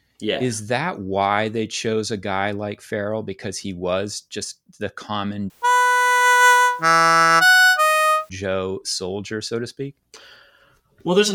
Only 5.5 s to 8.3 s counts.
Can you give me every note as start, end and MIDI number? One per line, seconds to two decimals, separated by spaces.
5.64 6.76 71
6.81 7.37 52
7.41 7.73 78
7.78 8.18 75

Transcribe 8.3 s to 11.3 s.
Joe soldier, so to speak? Well, there's a